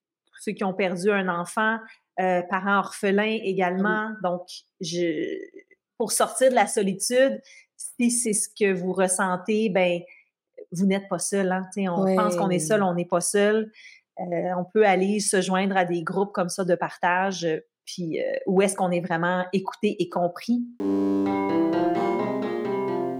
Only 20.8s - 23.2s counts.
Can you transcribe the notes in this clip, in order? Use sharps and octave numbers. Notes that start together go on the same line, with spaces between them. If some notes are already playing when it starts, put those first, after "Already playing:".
Already playing: G2 G#3
G3
E3
F3
A#2 G3
C3 G#3
A#2 G#3
C3 G3
F3